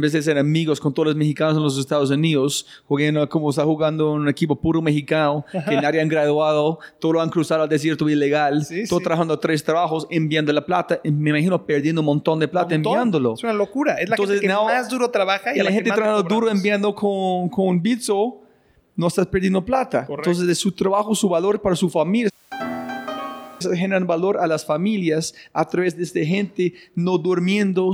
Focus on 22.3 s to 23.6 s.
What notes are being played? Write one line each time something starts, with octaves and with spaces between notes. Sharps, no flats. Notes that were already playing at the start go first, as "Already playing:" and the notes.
G5
E2 B2 E5
G5
D#5
C#5